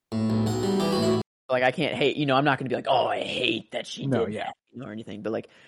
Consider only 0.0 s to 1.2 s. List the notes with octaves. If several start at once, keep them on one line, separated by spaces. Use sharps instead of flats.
A2
B1
B1 F#5
G3
E3 G4
A2 F#4
E4